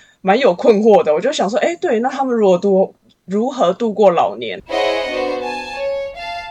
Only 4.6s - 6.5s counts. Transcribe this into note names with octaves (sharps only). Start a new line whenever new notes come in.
E4 G#4 C5 C#5 D#5 F#5
B3 D4 F#4 C5
G#5 A5
C#5
F5 A5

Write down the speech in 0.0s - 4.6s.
蛮有困惑的，我就想说，哎，对，那他们如果多。如何度过老年？